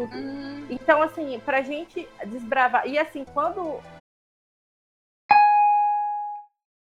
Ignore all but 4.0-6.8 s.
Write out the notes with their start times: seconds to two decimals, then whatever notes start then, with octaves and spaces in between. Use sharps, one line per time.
5.31 G#5